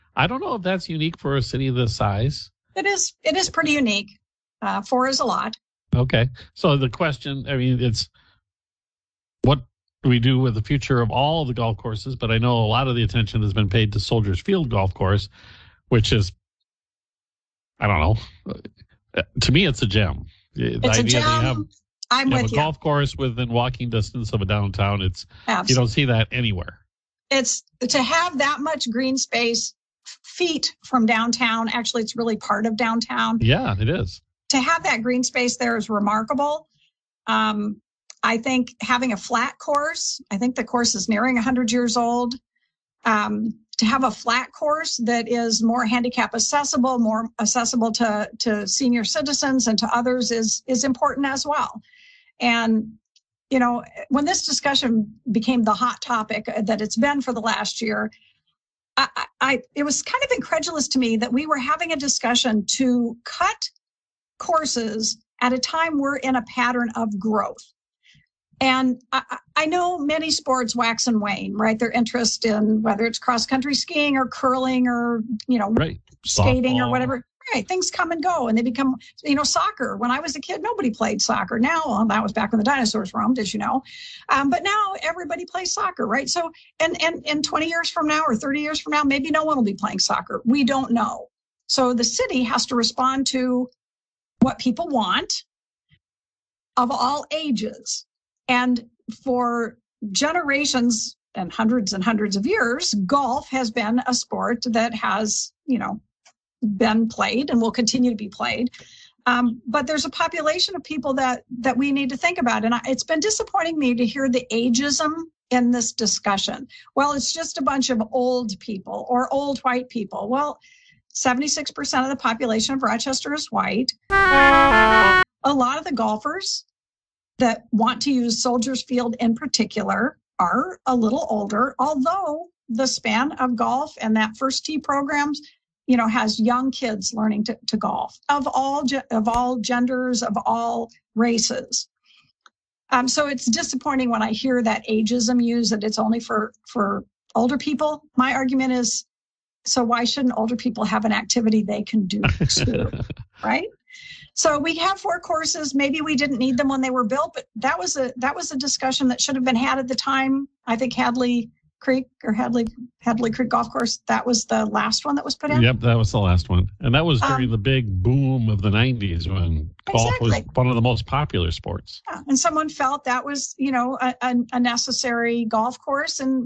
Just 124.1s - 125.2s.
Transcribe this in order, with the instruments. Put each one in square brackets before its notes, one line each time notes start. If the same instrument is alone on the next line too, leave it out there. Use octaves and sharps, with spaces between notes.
[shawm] G4
F#4
[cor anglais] C#4
[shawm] F4
E4
[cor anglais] A3 [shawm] F4
[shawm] F#4
[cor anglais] G3